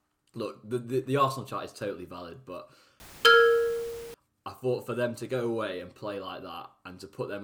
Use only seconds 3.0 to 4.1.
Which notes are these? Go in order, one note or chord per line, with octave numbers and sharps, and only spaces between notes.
A#4 E6 F6 G#6